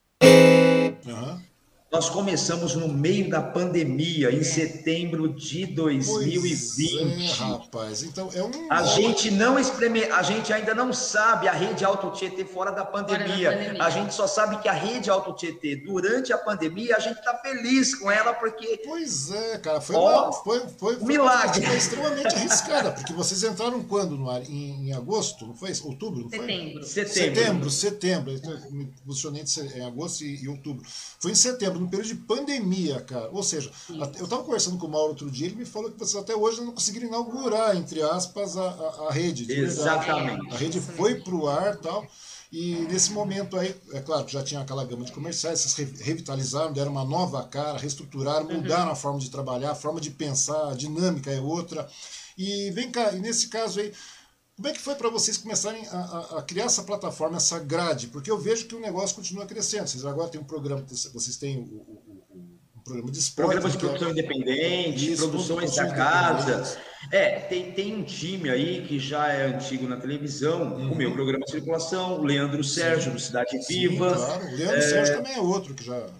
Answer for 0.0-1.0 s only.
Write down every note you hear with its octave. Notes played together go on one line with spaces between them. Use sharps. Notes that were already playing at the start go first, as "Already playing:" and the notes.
E3 C4 D#4 G#4 B4 C5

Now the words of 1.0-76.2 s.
Uhum. Nós começamos no meio da pandemia, em setembro de 2020. É, rapaz, então é um. A gente não espreme, a gente ainda não sabe a rede Auto Tietê fora da pandemia. Fora da pandemia. A gente só sabe que a rede Auto Tietê, durante a pandemia, a gente está feliz com ela, porque. Pois é, cara, foi, ó, uma, foi, foi, foi milagre. Uma extremamente arriscada, porque vocês entraram quando no ar? Em, em agosto, não foi? Outubro, não foi? Setembro. Setembro, setembro. setembro. Me posicionei em agosto e, e outubro. Foi em setembro no período de pandemia, cara. Ou seja, eu estava conversando com o Mauro outro dia, ele me falou que vocês até hoje não conseguiram inaugurar, entre aspas, a, a, a rede. Exatamente. A rede foi para o ar tal. E nesse momento aí, é claro que já tinha aquela gama de comerciais, vocês revitalizaram, deram uma nova cara, reestruturaram, uhum. mudaram a forma de trabalhar, a forma de pensar, a dinâmica é outra. E vem cá, e nesse caso aí, como é que foi para vocês começarem a, a, a, criar essa plataforma, essa grade? Porque eu vejo que o negócio continua crescendo. Vocês agora têm um programa, vocês têm o, o, o um programa de esporte. Programas de produção é... independente, Isso, produções da casa. É, tem, tem um time aí que já é antigo na televisão, uhum. o meu programa de circulação, o Leandro Sérgio, Sim. do Cidade Viva. Sim, claro. O Leandro é... Sérgio também é outro que já